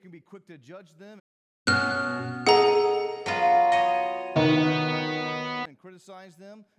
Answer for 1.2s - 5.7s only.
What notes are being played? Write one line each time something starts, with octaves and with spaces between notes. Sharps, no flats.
B2 C#4 F6 F#6
G#4 A4 D#5 F#5 A#5
F#3 B3 F4
C#5 D#5
D#3 B3